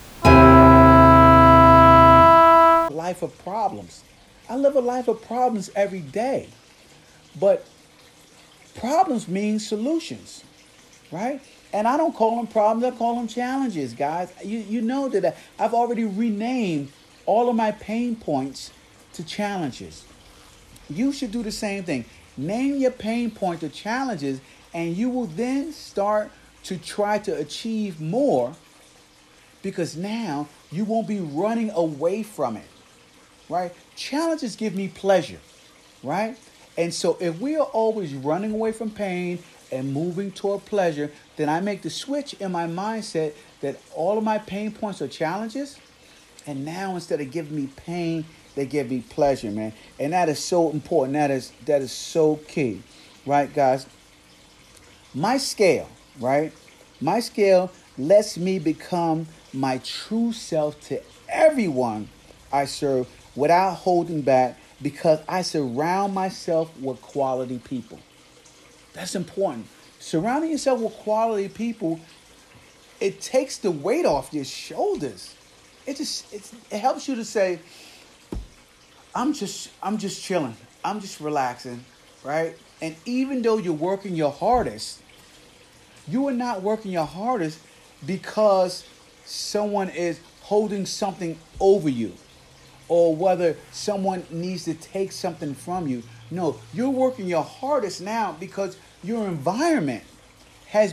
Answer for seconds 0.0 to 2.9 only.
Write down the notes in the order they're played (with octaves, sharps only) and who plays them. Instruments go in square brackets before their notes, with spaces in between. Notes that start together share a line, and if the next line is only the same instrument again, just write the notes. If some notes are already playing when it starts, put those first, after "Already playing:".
[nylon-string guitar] D#2 C3 G#5 [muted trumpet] E4